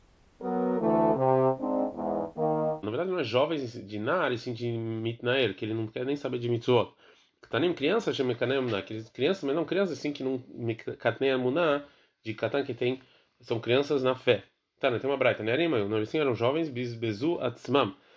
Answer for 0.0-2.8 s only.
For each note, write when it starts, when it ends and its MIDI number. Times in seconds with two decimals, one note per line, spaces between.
0.42 0.79 54
0.42 0.79 59
0.42 0.79 70
0.80 1.14 38
0.80 1.14 52
0.80 1.14 57
1.16 1.48 48
1.59 1.85 44
1.59 1.85 60
1.59 1.85 62
1.93 2.22 40
1.93 2.22 44
2.36 2.69 51
2.36 2.69 58